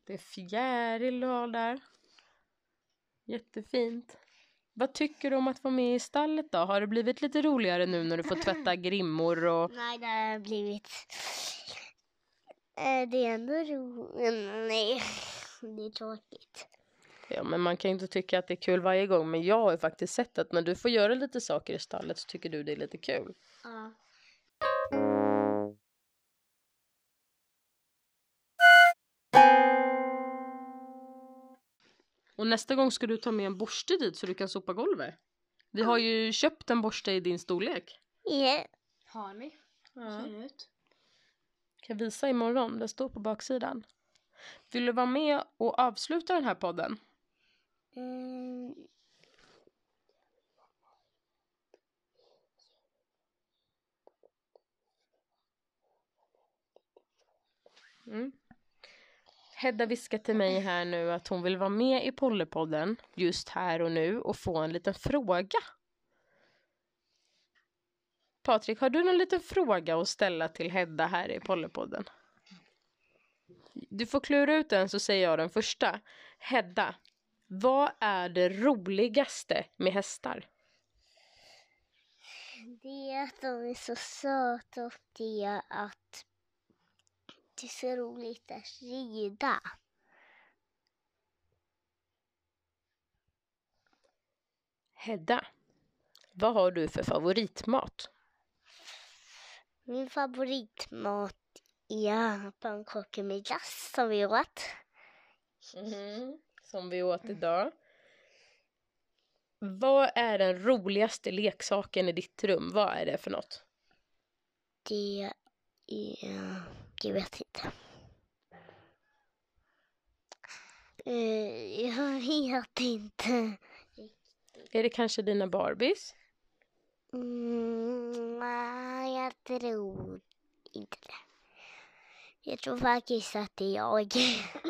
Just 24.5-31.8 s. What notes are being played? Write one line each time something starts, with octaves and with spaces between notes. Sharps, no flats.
C5 C#5 D#5
G#2 C#4
F5 F#6
B3 C4 G#5